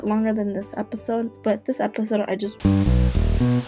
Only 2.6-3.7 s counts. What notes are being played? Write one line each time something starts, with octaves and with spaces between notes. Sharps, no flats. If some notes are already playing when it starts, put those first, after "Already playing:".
G2
B1
D#1
B2